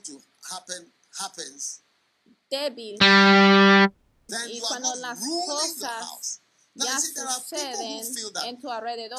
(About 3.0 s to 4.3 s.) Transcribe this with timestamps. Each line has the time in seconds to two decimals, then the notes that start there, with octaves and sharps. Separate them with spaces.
3.01 G3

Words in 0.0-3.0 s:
to happen happens, débil